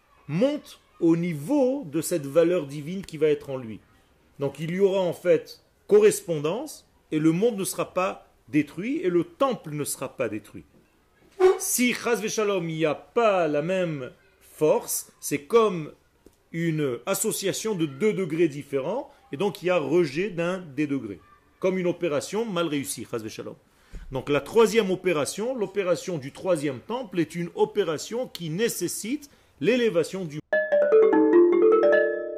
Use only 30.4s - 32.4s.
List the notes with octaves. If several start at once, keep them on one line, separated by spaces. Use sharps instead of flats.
D#5
D5
C5
A4
G4
D#4
F4
G4
A4
A#4
D5
D#5